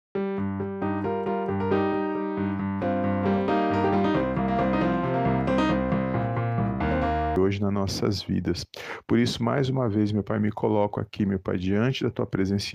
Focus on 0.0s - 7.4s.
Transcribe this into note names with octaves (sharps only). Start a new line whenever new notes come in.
G3
G2
G3
G2 D#4 G4
G3 F4 A#4
G3 F4 A#4
G2 G4
A#4
G3 D#4 G4
G3
G3
G2
G2
G2 C4 F4
G2
G3 A#3
C4
G3 A#3 D#4
G2 A#4
G4
G3 F4
D#4
C2 C4
C2 A#3
A#3
C2 C4
D#4
F3 C4
C3
A#3
C2
C2 C4
D#4
C2 C4
C2
A#2
A#2
C2
D#2 A#3
C4
D#2 A#3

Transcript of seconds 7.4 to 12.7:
hoje nas nossas vidas. Por isso, mais uma vez, meu Pai, me coloco aqui, meu Pai, diante da tua presença